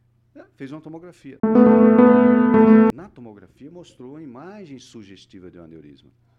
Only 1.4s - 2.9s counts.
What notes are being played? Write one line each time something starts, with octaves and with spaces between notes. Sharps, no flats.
A3
B3
A3
B3
A3